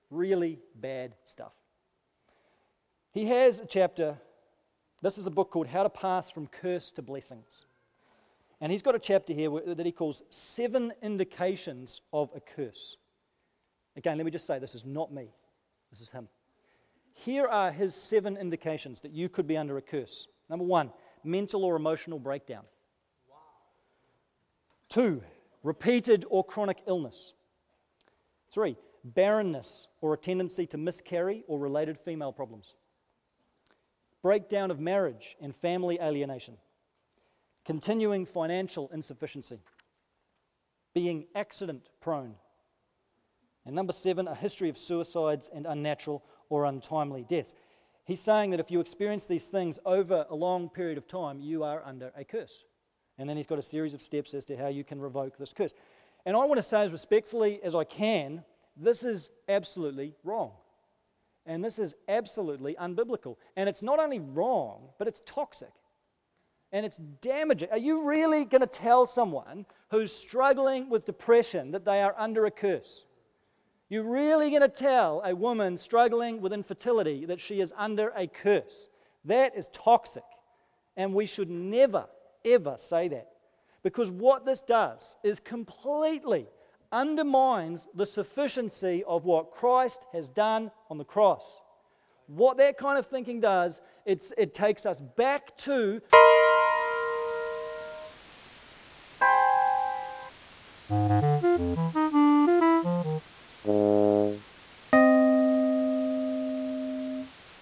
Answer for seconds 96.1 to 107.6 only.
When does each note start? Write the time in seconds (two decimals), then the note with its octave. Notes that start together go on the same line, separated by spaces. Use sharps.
96.13 A#4 D#5 B5 C6
99.21 C5 G5 G#5 B5
100.90 G#2
101.08 G#2
101.22 D3
101.43 F4
101.58 F2
101.76 E3
101.95 D#4
102.11 D4
102.47 F4
102.61 E4
102.84 F3
103.04 D#3
103.66 G#2
104.93 C4 D#5